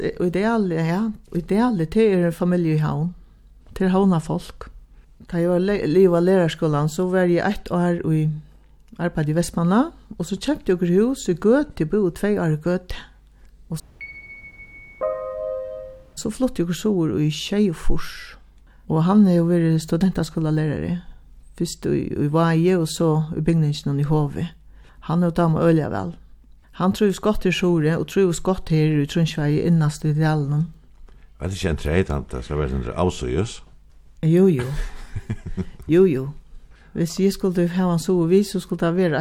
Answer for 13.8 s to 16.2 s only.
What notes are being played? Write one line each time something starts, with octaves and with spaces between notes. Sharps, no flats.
C#7
C5 D#5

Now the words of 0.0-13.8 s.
og det ja, og det er til er en familie i havn, til havna folk. Da jeg var liv av lærerskolen, så var jeg ett år i arbeid i Vestmanna, og så kjøpte jeg hus i Gøte, bo tvei år i Gøte. Og